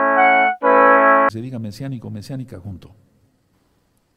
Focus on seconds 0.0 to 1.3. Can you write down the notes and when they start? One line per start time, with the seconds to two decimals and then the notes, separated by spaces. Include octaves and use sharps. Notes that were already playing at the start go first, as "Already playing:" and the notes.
Already playing: A3 C#4 E4
0.16 F#5
0.63 A3 C#4 E4 B4